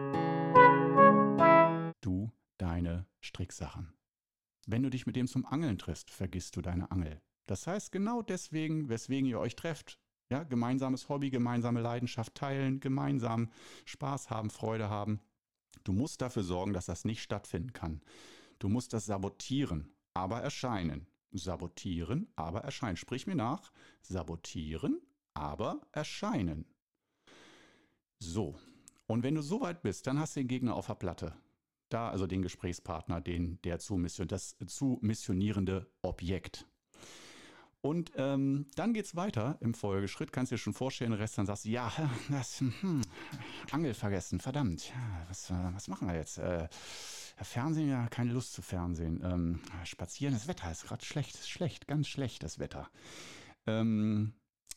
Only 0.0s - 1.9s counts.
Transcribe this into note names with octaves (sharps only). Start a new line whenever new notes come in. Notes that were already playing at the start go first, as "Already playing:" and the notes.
Already playing: C#3
E3
C#3 B4
G#3 C#5
E3 E4